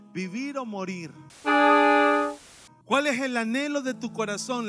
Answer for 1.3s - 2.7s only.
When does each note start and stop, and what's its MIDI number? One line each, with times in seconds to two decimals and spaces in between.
1.46 2.30 62
1.46 2.30 68